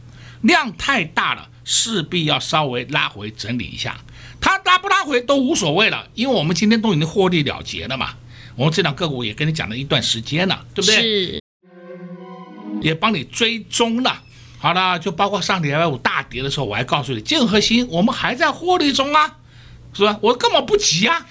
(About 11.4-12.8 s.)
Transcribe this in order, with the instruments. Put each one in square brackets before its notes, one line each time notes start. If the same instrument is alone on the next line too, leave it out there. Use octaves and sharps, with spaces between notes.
[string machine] F3 F#3 F#4 C5
B4 F#5 B5 C6
G#3 A3 B3 D#4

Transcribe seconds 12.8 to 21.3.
也帮你追踪了。好了，就包括上礼拜五大跌的时候，我还告诉你，建核心我们还在获利中啊。是吧？我根本不急啊！